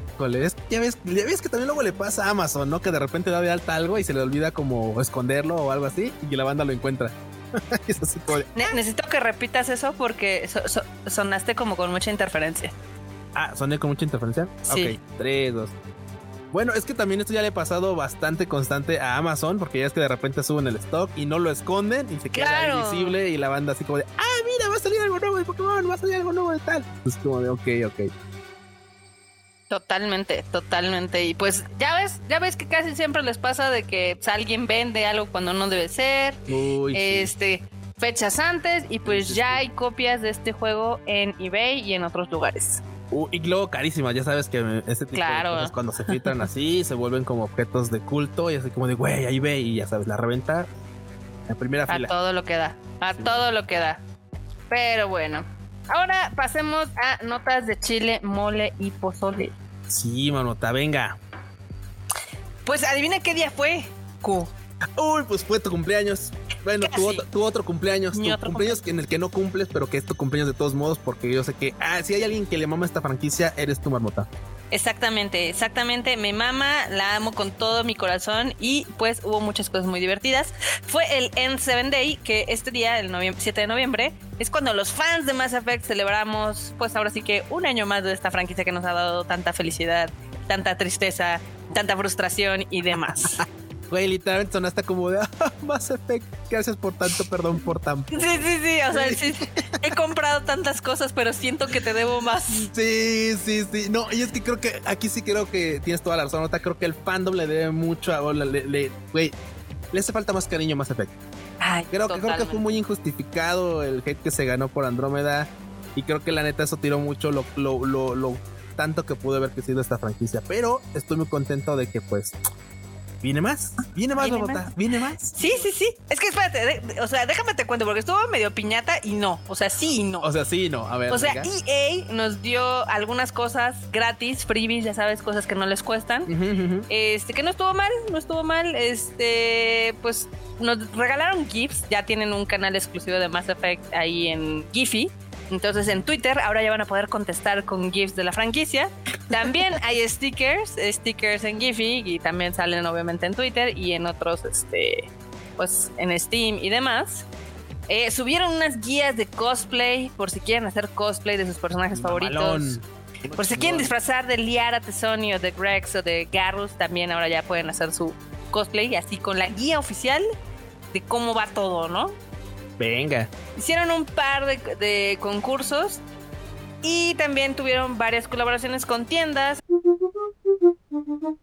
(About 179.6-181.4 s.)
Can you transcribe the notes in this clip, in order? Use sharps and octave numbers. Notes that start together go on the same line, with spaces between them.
F4
F4
F#4
G#4
G4
F4
D4
D4
D#4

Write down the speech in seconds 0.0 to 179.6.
ya ves, ya ves que también luego le pasa a Amazon, ¿no? Que de repente da de alta algo y se le olvida como esconderlo o algo así y la banda lo encuentra. necesito que repitas eso porque sonaste como con mucha interferencia. Ah, soné con mucha interferencia. Sí. Ok, 3, 2. Bueno, es que también esto ya le ha pasado bastante constante a Amazon, porque ya es que de repente suben el stock y no lo esconden y se queda invisible y la banda así como de, ah, mira, va a salir algo nuevo de Pokémon, va a salir algo nuevo de tal. Es como de, ok, ok. Totalmente, totalmente. Y pues ya ves, ya ves que casi siempre les pasa de que alguien vende algo cuando no debe ser. este, fechas antes y pues ya hay copias de este juego en eBay y en otros lugares. y luego carísimas, ya sabes que este tipo de cosas cuando se filtran así se vuelven como objetos de culto y así como de güey, ahí ve y ya sabes, la reventa en primera fila. A todo lo que da, a todo lo que da. Pero bueno, Ahora pasemos a notas de chile, mole y pozole. Sí, manota, venga. Pues adivina qué día fue. Q. Uy, pues fue tu cumpleaños. Bueno, tu otro, cumpleaños. tu cumpleaños en el que no cumples, pero que es tu cumpleaños de todos modos, porque yo sé que, ah, si hay alguien que le mama esta franquicia, eres tu marmota. Exactamente, exactamente. Me mama, la amo con todo mi corazón y pues hubo muchas cosas muy divertidas. Fue el N7 Day, que este día, el 7 de noviembre, es cuando los fans de Mass Effect celebramos, pues ahora sí que un año más de esta franquicia que nos ha dado tanta felicidad, tanta tristeza, tanta frustración y demás. Güey, literalmente sonaste como de ah, Mass Effect. Gracias por tanto, perdón por tanto. Sí, sí, sí. O sea, sí, he comprado tantas cosas, pero siento que te debo más. Sí, sí, sí. No, y es que creo que aquí sí creo que tienes toda la razón. Creo que el fandom le debe mucho a. Le, güey, le hace falta más cariño a Mass Effect. Ay, creo, que, creo que fue muy injustificado el hate que se ganó por Andrómeda. Y creo que la neta eso tiró mucho lo, lo, lo, lo tanto que pudo haber crecido esta franquicia. Pero estoy muy contento de que pues ¿Viene más? ¿Viene más, ¿Viene más? ¿Viene más? Sí, sí, sí. Es que espérate, o sea, déjame te cuento, porque estuvo medio piñata y no. O sea, sí y no. O sea, sí y no. A ver. O sea, EA nos dio algunas cosas gratis, freebies, ya sabes, cosas que no les cuestan. Este, que no estuvo mal, no estuvo mal. Este, pues nos regalaron GIFs. Ya tienen un canal exclusivo de Mass Effect ahí en Giphy. Entonces en Twitter ahora ya van a poder contestar con GIFs de la franquicia. También hay stickers, stickers en Giphy y también salen obviamente en Twitter y en otros, este, pues en Steam y demás. Eh, subieron unas guías de cosplay por si quieren hacer cosplay de sus personajes favoritos. Por si quieren disfrazar de Liara Tesonio, de Grex o de Garrus, también ahora ya pueden hacer su cosplay así con la guía oficial de cómo va todo, ¿no? Venga. Hicieron un par de, concursos y también tuvieron varias colaboraciones con tiendas.